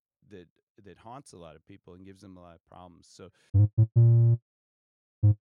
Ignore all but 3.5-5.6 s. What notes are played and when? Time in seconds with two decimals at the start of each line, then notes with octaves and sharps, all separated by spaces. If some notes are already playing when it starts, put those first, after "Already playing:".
3.54 G2
3.59 G#2
3.77 A2
3.96 A#2
5.23 G#2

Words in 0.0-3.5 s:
that that haunts a lot of people and gives them a lot of problems so